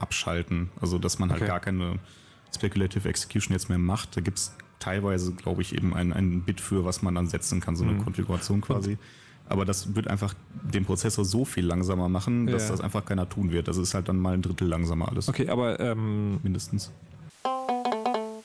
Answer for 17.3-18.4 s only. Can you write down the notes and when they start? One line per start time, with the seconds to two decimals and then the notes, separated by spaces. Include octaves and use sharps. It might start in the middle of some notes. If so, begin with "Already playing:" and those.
17.45 C4
17.69 B3
17.85 B3
17.92 A3
18.06 B3
18.14 A3